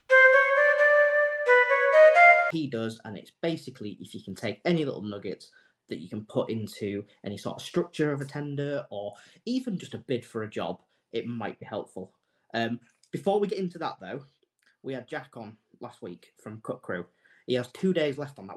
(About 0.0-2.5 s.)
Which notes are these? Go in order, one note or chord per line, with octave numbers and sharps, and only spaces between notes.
C5
C#5
D5
D5
B4
C#5
D#5
F5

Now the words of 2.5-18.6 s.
he does, and it's basically if you can take any little nuggets that you can put into any sort of structure of a tender or even just a bid for a job, it might be helpful. Um, before we get into that, though, we had Jack on last week from Cut Crew. He has two days left on that